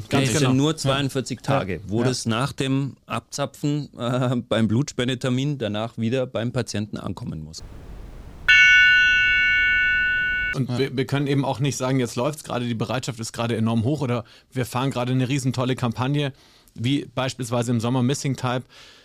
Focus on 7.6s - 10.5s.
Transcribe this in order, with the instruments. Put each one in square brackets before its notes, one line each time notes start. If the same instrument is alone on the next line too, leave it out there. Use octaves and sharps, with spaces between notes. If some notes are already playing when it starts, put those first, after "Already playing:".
[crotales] F#6 A6 C#7 E7 F7 G7